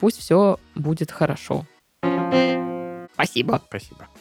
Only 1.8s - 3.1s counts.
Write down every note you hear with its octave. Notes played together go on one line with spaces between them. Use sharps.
F3 C#4
F3
F3 C4